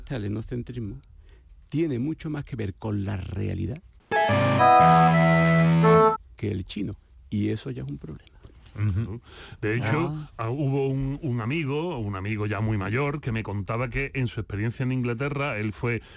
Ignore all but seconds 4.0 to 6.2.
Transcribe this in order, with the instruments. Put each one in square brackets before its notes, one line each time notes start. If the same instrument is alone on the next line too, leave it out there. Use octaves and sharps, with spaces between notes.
[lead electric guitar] A4 E5 [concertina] G#5
[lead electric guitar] G#2 C3 [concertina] D5
[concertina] B3 E4 [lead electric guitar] D#5
[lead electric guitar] E2
[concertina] E5
A3 A4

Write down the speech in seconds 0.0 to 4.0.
está el etnocentrismo, tiene mucho más que ver con la realidad